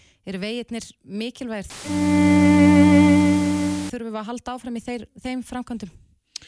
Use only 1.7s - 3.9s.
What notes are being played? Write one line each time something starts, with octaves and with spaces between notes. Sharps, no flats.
F#2 D4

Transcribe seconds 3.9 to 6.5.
Þurfum við að halda áfram í þeir, þeim framkvæmdum?